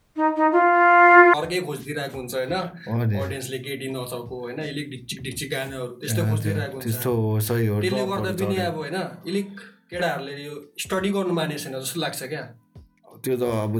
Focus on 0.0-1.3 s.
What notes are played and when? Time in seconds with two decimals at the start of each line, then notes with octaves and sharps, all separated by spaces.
0.16 D#4
0.36 D#4
0.52 F4